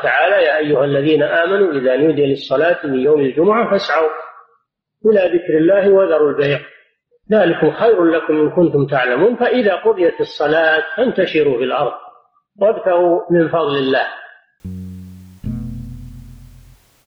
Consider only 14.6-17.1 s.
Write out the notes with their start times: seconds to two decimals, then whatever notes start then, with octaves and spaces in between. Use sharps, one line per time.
14.64 F#2
15.44 F1 B2 A3